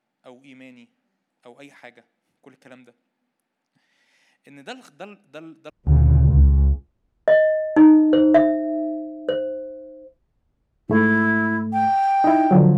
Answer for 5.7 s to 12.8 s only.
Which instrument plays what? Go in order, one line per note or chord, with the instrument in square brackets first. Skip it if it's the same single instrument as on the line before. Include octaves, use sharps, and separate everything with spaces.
[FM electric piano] D2 [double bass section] A#2 C#3
[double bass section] C#2
[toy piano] D#5
D#4
C5
E5
C5
[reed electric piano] G#2 A3 [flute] E4
[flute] G5
[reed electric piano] D#4 E4
D3 F3 F#3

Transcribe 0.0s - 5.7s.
أو إيماني أو أي حاجة كل الكلام ده. إن ده ده ده,